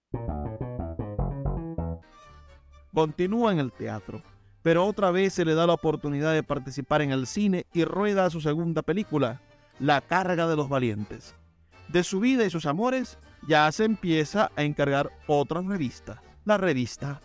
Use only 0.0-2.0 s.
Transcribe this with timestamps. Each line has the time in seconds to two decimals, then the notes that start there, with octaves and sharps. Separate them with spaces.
0.14 A#2
0.28 D2
0.45 A2
0.61 B2
0.79 E2
0.99 G#2
1.18 F1
1.31 C#3
1.45 F#1
1.57 E3
1.78 E2